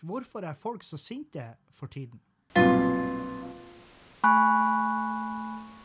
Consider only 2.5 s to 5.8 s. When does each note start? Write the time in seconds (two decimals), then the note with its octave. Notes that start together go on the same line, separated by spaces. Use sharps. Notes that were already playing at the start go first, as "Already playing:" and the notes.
2.56 B1 G2 A#2 C4 F4 B4
4.24 A3 G#5 B5 C#6 F#6